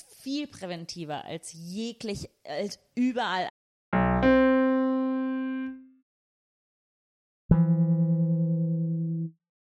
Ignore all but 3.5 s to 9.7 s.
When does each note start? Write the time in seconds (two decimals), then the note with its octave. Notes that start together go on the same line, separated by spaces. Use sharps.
3.93 B1
4.23 C4
7.51 E3 F3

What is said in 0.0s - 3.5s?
viel präventiver als jeglich, als überall